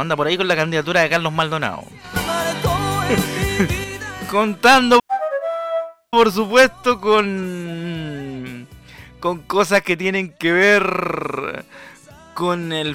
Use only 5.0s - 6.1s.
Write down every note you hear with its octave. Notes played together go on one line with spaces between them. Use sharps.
G5
D#5
C#5
E5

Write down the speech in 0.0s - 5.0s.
Anda por ahí con la candidatura de Carlos Maldonado. Contando,